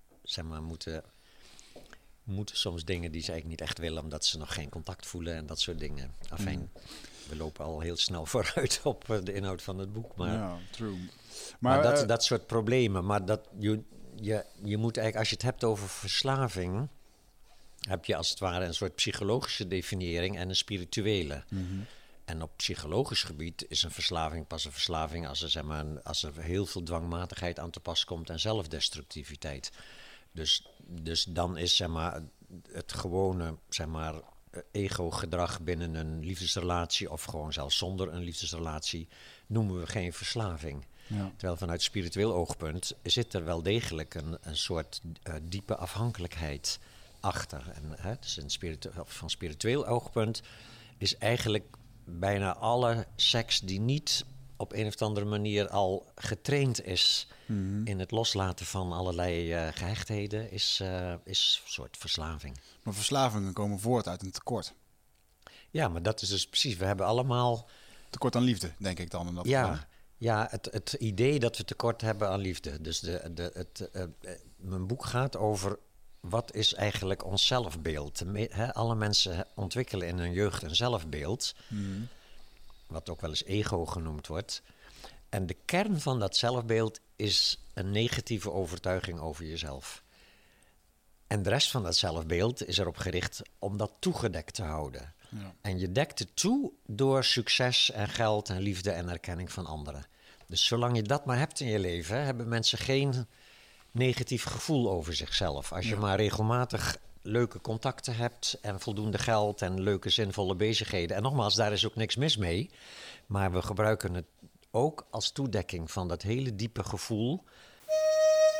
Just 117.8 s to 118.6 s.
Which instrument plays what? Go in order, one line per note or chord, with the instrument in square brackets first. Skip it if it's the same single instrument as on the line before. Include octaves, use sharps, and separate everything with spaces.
[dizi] D#5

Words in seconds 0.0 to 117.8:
zeg maar, moeten, moeten soms dingen die ze eigenlijk niet echt willen, omdat ze nog geen contact voelen en dat soort dingen. Afijn, we lopen al heel snel vooruit op eh, de inhoud van het boek. Maar ja, true. maar, Maar, dat, eh, dat soort problemen. Maar dat, je, je, je moet eigenlijk, als je het hebt over verslaving, heb je als het ware een soort psychologische definiëring en een spirituele. Mhm. En op psychologisch gebied is een verslaving pas een verslaving als er, zeg maar, als er heel veel dwangmatigheid aan te pas komt en zelfdestructiviteit. Dus, dus dan is zeg maar, het gewone zeg maar, ego-gedrag binnen een liefdesrelatie, of gewoon zelfs zonder een liefdesrelatie, noemen we geen verslaving. Ja. Terwijl vanuit spiritueel oogpunt zit er wel degelijk een, een soort eh, diepe afhankelijkheid achter. En, hè, dus een spiritu- van spiritueel oogpunt is eigenlijk bijna alle seks die niet op een of andere manier al getraind is in het loslaten van allerlei eh, gehechtheden, is, eh, is een soort verslaving. Maar verslavingen komen voort uit een tekort. Ja, maar dat is dus precies. We hebben allemaal Tekort aan liefde, denk ik dan. In dat geval. Ja, ja het, het idee dat we tekort hebben aan liefde. Dus de, de, het, eh, mijn boek gaat over wat is eigenlijk ons zelfbeeld. Alle mensen ontwikkelen in hun jeugd een zelfbeeld, wat ook wel eens ego genoemd wordt. En de kern van dat zelfbeeld is een negatieve overtuiging over jezelf. En de rest van dat zelfbeeld is erop gericht om dat toegedekt te houden. Ja. En je dekt het toe door succes en geld en liefde en erkenning van anderen. Dus zolang je dat maar hebt in je leven, hebben mensen geen negatief gevoel over zichzelf. Als je maar regelmatig leuke contacten hebt en voldoende geld en leuke zinvolle bezigheden. En nogmaals, daar is ook niks mis mee. Maar we gebruiken het ook als toedekking van dat hele diepe gevoel